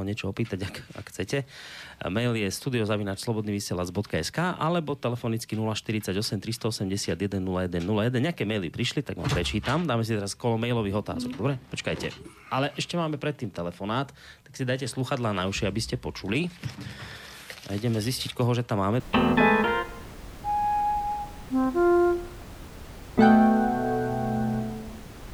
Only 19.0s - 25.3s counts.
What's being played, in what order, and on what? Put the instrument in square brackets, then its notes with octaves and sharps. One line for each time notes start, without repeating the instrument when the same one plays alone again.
[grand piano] E1 [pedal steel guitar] A3 B3 C4
[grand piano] G#3 A3 [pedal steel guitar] B4 G#5 A5
[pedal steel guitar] F4 C5 [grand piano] A#4
[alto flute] G#5
C4
F4
[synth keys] B2 A3 F#5 G5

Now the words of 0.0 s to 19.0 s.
niečo opýtať, ak, ak chcete. Mail je studiozavinačslobodnyvysielac.sk alebo telefonicky 048 381 0101. Nejaké maily prišli, tak vám prečítam. Dáme si teraz kolo mailových otázok. Dobre? Počkajte. Ale ešte máme predtým telefonát, tak si dajte sluchadlá na uši, aby ste počuli. A ideme zistiť, koho že tam máme.